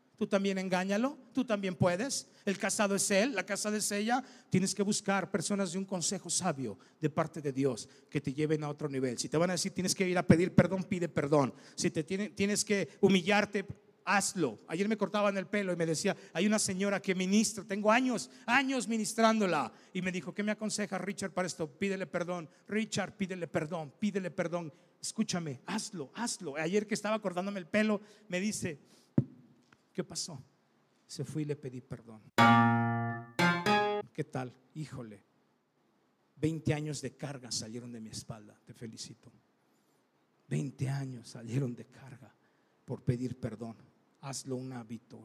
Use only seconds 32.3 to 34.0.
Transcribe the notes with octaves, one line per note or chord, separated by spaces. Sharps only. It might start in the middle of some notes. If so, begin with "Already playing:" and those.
A#2
F3
G#3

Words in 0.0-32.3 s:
Tú también engáñalo, tú también puedes. El casado es él, la casada es ella. Tienes que buscar personas de un consejo sabio de parte de Dios que te lleven a otro nivel. Si te van a decir tienes que ir a pedir perdón, pide perdón. Si te tienes que humillarte, hazlo. Ayer me cortaban el pelo y me decía, hay una señora que ministra, tengo años, años ministrándola. Y me dijo, ¿qué me aconseja Richard para esto? Pídele perdón. Richard, pídele perdón, pídele perdón. Escúchame, hazlo, hazlo. Ayer que estaba cortándome el pelo, me dice, ¿Qué pasó? Se fue y le pedí perdón.